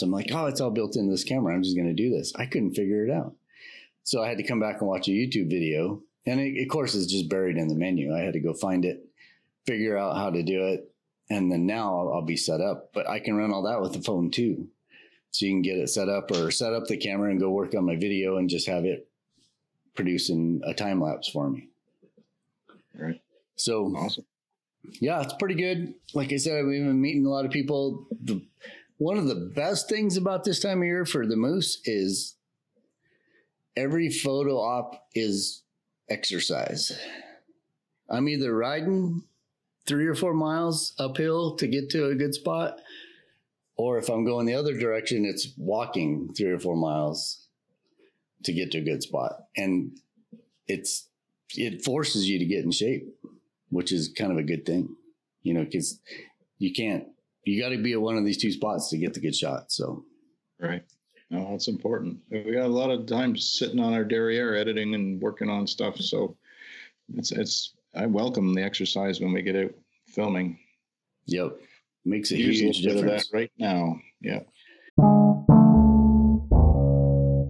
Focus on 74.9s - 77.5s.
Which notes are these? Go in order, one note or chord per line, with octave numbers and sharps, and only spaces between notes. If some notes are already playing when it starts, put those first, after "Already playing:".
D3 G#3
D3 F3 F#3 A3
C#2 A3
G#1 D#2
C#2